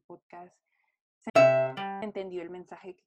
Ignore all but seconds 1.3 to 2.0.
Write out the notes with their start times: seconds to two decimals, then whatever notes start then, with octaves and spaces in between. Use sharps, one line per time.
1.35 C3 E5
1.77 G3